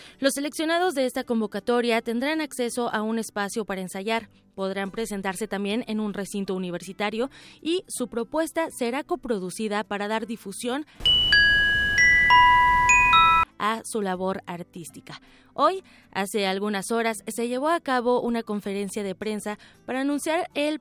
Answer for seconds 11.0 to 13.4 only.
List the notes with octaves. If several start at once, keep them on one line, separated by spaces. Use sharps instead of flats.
F#7
G#6
B6
B5
D#7
E6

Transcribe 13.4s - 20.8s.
a su labor artística. Hoy, hace algunas horas, se llevó a cabo una conferencia de prensa para anunciar el